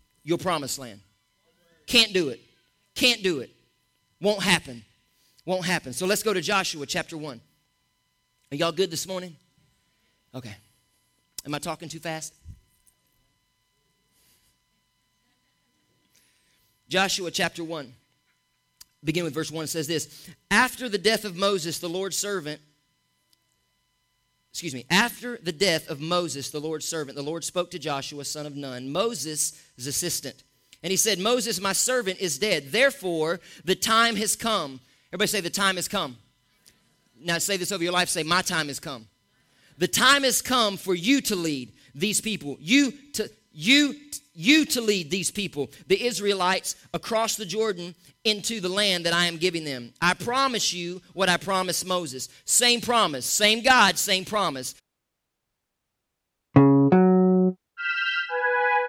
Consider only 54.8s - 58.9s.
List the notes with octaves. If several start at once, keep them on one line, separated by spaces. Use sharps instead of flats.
C#3
F#3
F6 G6 B6 E7
B4 G#5